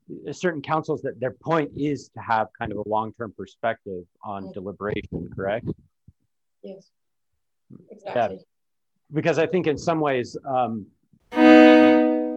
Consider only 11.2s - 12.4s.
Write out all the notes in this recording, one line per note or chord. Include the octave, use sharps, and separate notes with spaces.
B3 D#4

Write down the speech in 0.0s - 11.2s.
Certain councils that their point is to have kind of a long-term perspective on deliberation correct? Yes. Exactly. Yeah. because i think in some ways um,